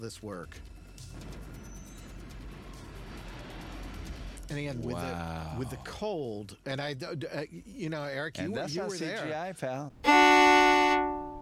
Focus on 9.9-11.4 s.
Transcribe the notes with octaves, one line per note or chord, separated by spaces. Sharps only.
D4 F#4